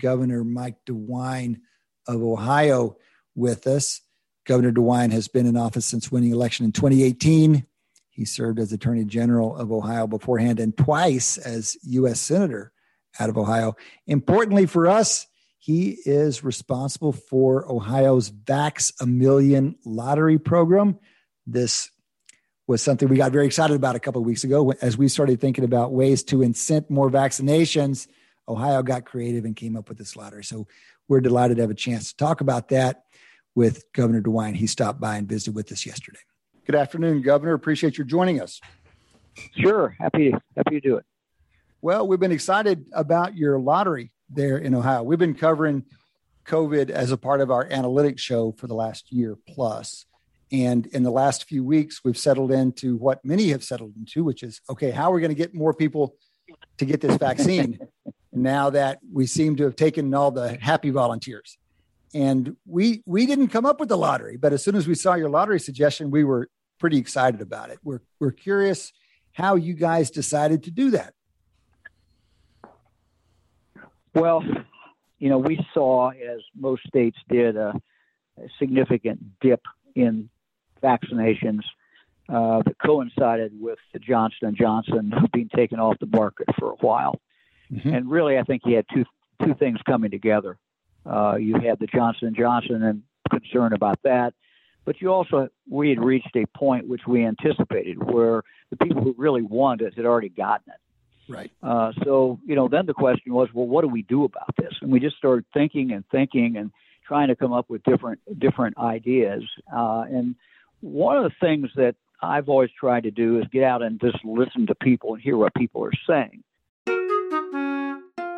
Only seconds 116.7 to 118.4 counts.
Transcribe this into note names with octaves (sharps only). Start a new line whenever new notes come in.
F#4 A#4
G#4
D#4
C#4
F4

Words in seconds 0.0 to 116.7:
Governor Mike DeWine of Ohio with us. Governor DeWine has been in office since winning election in 2018. He served as Attorney General of Ohio beforehand and twice as U.S. Senator out of Ohio. Importantly for us, he is responsible for Ohio's Vax a Million lottery program. This was something we got very excited about a couple of weeks ago as we started thinking about ways to incent more vaccinations. Ohio got creative and came up with this lottery. So we're delighted to have a chance to talk about that with Governor DeWine. He stopped by and visited with us yesterday. Good afternoon, Governor. Appreciate your joining us. Sure, happy happy to do it. Well, we've been excited about your lottery there in Ohio. We've been covering COVID as a part of our analytics show for the last year plus. And in the last few weeks, we've settled into what many have settled into, which is okay, how are we going to get more people to get this vaccine now that we seem to have taken all the happy volunteers? And we we didn't come up with the lottery, but as soon as we saw your lottery suggestion, we were pretty excited about it. We're we're curious how you guys decided to do that. Well, you know, we saw, as most states did, a, a significant dip in vaccinations uh, that coincided with the Johnson and Johnson being taken off the market for a while. Mm-hmm. And really, I think you had two two things coming together. Uh, you had the Johnson and Johnson and concern about that, but you also we had reached a point which we anticipated where the people who really wanted it had already gotten it. Right. Uh, so you know, then the question was, well, what do we do about this? And we just started thinking and thinking and trying to come up with different different ideas. Uh, and one of the things that I've always tried to do is get out and just listen to people and hear what people are saying.